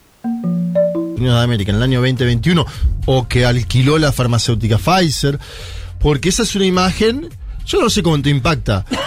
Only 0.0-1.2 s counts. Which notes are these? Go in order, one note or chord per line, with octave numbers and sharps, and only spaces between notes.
A#3
F3
D5
E4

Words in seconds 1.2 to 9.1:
Unidos de América en el año 2021, o que alquiló la farmacéutica Pfizer, porque esa es una imagen, yo no sé cómo te impacta,